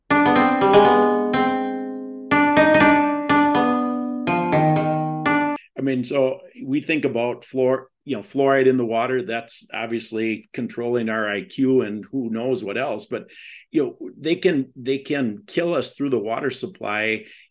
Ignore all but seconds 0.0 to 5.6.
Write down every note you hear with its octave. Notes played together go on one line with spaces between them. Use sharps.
D4
B3
C4
G3
G#3
B3
C4
D4
D#4
D#4
D4
D4
B3
F3
D#3
D#3
D4